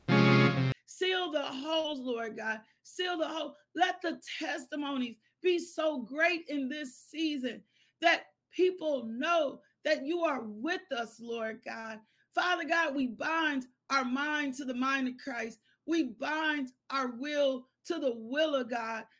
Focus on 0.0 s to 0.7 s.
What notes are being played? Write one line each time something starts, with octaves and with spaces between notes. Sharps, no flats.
C3 F3 G#3 C#4
C3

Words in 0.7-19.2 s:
Seal the holes, Lord God. Seal the hole. Let the testimonies be so great in this season that people know that you are with us, Lord God. Father God, we bind our mind to the mind of Christ. We bind our will to the will of God.